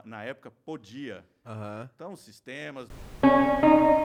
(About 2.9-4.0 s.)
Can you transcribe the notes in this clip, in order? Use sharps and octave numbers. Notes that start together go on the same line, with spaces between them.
C#4
D#4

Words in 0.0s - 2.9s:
na época podia. Aham. Então, os sistemas